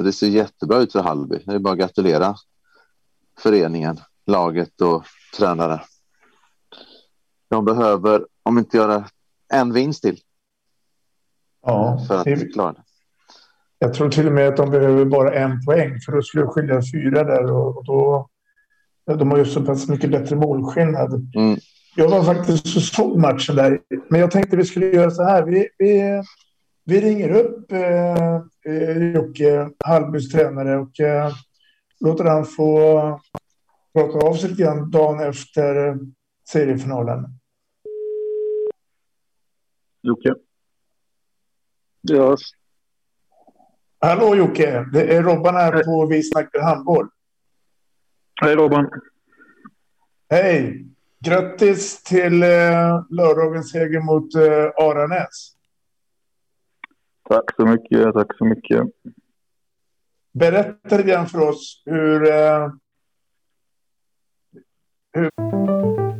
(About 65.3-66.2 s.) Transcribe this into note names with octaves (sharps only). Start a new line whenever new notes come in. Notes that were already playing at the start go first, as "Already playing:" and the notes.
A2 E4
G3 E4
G3 D5
A2 A4
A2 G4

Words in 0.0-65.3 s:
det ser jättebra ut för Hallby. Det är bara att gratulera föreningen, laget och tränare. De behöver, om inte göra en vinst till. Ja, för att det- klara det. Jag tror till och med att de behöver bara en poäng för då skulle skilja fyra där och då... De har ju så pass mycket bättre målskillnad. Mm. Jag var faktiskt och såg matchen där. Men jag tänkte vi skulle göra så här. Vi, vi, vi ringer upp eh, eh, Jocke, Hallbys tränare och eh, låter han få prata av sig lite grann dagen efter seriefinalen. Jocke. Ja, Hallå Jocke! Det är Robban här på Vi snackar handboll. Hej Robban. Hej! Grattis till eh, lördagens seger mot eh, Aranäs. Tack så mycket. Tack så mycket. Berätta lite grann för oss hur, eh, hur